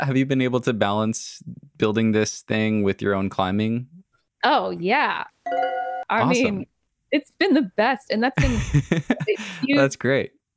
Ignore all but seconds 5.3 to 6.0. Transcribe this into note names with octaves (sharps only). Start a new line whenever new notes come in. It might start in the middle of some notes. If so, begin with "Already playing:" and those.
F5
C5
F#5
C5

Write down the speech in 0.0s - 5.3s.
Have you been able to balance building this thing with your own climbing? Oh yeah.